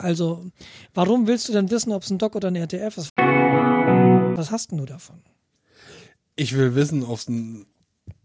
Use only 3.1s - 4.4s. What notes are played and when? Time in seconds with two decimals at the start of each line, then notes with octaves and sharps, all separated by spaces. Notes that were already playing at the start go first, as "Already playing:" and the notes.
3.18 C#3 E3 B3 F#4
3.53 C#3 E3 B3
3.87 B2 F#3 B3